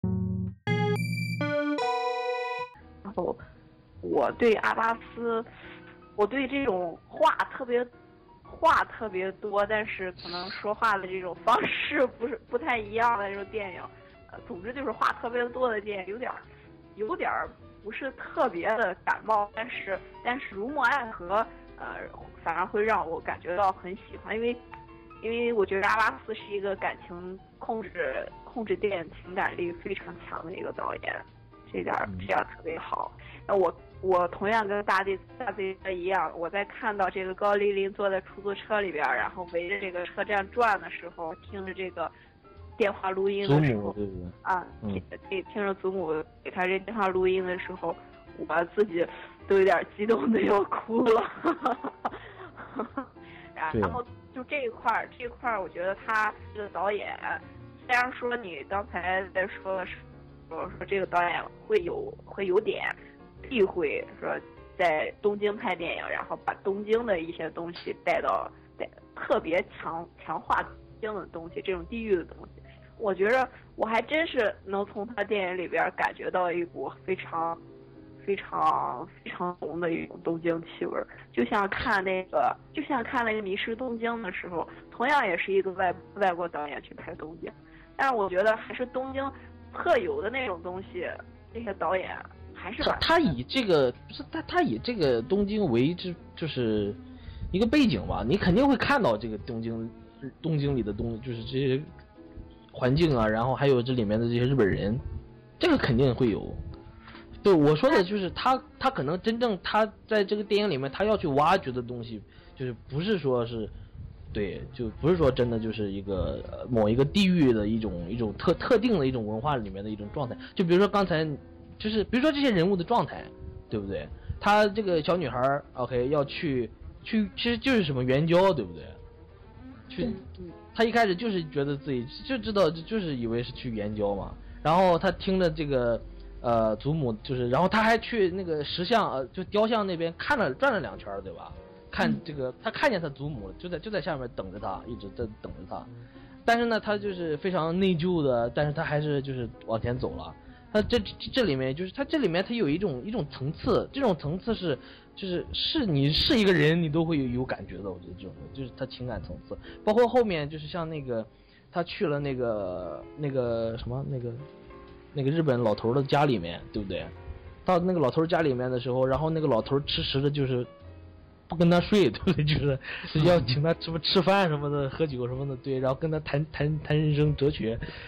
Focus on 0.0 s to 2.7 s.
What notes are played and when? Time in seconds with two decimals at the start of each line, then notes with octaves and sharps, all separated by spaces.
0.04 F2 A2 F#3
0.67 A#2 E3 F3 G#4
0.96 D7
1.41 D4
1.78 A#4 B4 F#5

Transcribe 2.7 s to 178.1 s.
然后我对阿巴斯，我对这种话特别话特别多，但是可能说话的这种方式不是不太一样的这种电影，呃，总之就是话特别多的电影，有点有点不是特别的感冒，但是但是如梦爱河，呃，反而会让我感觉到很喜欢，因为因为我觉得阿拉斯是一个感情控制控制电影情感力非常强的一个导演，这点儿这点儿特别好。那我我同样跟大地大地哥一样，我在看到这个高丽丽坐在出租车里边，然后围着这个车站转的时候，听着这个电话录音祖的时候？啊，听听着祖母给他这电话录音的时候，我自己都有点激动的要哭了。然后就这一块儿，这一块儿，我觉得他这个导演，虽然说你刚才在说说说这个导演会有会有点避讳，说在东京拍电影，然后把东京的一些东西带到带特别强强化东京的东西，这种地域的东西。我觉着我还真是能从他电影里边感觉到一股非常、非常、非常浓的一种东京气味儿，就像看那个，就像看那个《迷失东京》的时候，同样也是一个外外国导演去拍东京，但是我觉得还是东京特有的那种东西，这些导演还是把他他以这个不是他他以这个东京为之就是一个背景吧，你肯定会看到这个东京东京里的东就是这些环境啊，然后还有这里面的这些日本人，这个肯定会有。对我说的就是他他可能真正他在这个电影里面他要去挖掘的东西，就是不是说是对，就不是说真的就是一个呃某一个地域的一种一种特特定的一种文化里面的一种状态。就比如说刚才，就是比如说这些人物的状态，对不对？他这个小女孩儿，OK，要去 去，其实就是什么援交，对不对？去，他一开始就是觉得自己就知道，就就是以为是去援交嘛。然后他听着这个呃祖母，就是，然后他还去那个石像呃就雕像那边看了转了两圈，对吧？看这个，他看见他祖母，就在就在下面等着他，一直在等着他。但是呢，他就是非常内疚的，但是他还是就是往前走了。他这这这里面就是他这里面他有一种一种层次，这种层次是就是是你是一个人，你都会有有感觉的。我觉得这种就是他情感层次，包括后面就是像那个他去了那个那个什么那个那个日本老头的家里面，对不对？到那个老头家里面的时候，然后那个老头迟迟的就是。不跟他睡， 对不对？就是要请他什么吃饭什么的，喝酒什么的，对，然后跟他谈谈谈人生哲学，